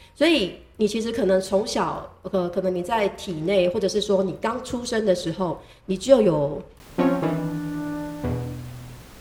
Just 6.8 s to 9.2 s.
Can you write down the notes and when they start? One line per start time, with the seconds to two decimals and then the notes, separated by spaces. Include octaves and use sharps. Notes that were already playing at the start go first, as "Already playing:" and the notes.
6.98 F3 C4 C#4 C#5
7.22 D#3 E3 D4
8.23 E2 B2